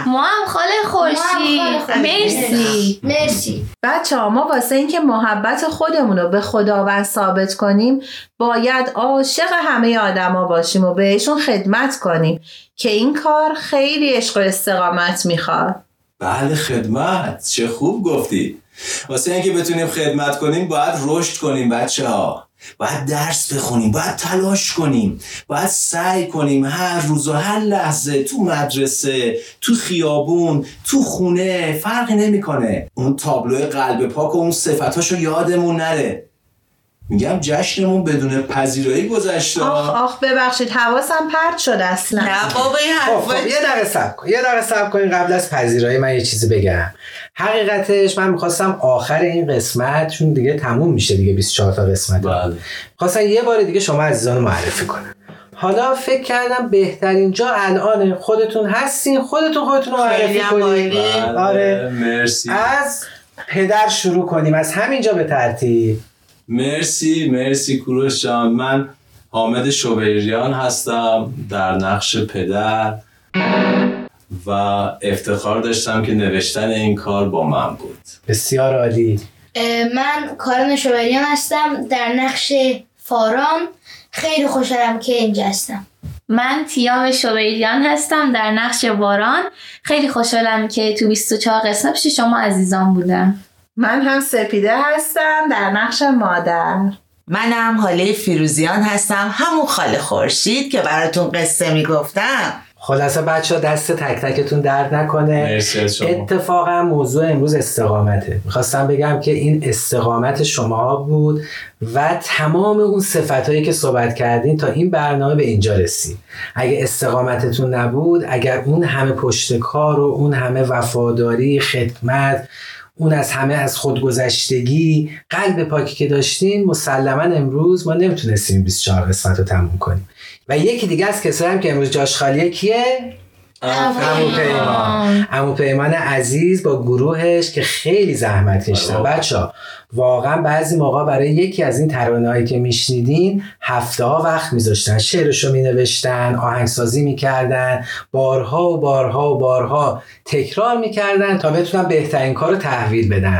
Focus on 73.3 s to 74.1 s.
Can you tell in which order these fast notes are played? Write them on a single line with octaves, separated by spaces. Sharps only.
F#3 D#4 A#3 G3 B3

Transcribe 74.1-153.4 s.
و افتخار داشتم که نوشتن این کار با من بود. بسیار عالی. من کارن شوبریان هستم در نقش فاران. خیلی خوشحالم که اینجا هستم. من تیام شوبریان هستم در نقش واران خیلی خوشحالم که تو 24 قسمت پیش شما عزیزان بودم. من هم سپیده هستم در نقش مادر. منم حاله فیروزیان هستم همون خاله خورشید که براتون قصه می‌گفتم. خلاصه بچه ها دست تک تکتون درد نکنه. اتفاقا موضوع امروز استقامته. می‌خواستم بگم که این استقامت شما بود و تمام اون صفت هایی که صحبت کردین تا این برنامه به اینجا رسید. اگه استقامتتون نبود اگر اون همه پشت کار و اون همه وفاداری خدمت اون از همه از خودگذشتگی قلب پاکی که داشتین مسلما امروز ما نمی‌تونستیم 24 قسمت رو تموم کنیم و یکی دیگه از کسایی هم که امروز جاش خالیه کیه؟ امو پیمان امو پیمان عزیز با گروهش که خیلی زحمت کشتن بچه واقعا بعضی موقع برای یکی از این ترانه هایی که میشنیدین هفته ها وقت میذاشتن. شعرشو مینوشتن آهنگسازی می‌کردن بارها و بارها و بارها تکرار می‌کردن تا بتونن بهترین کار رو تحویل بدن.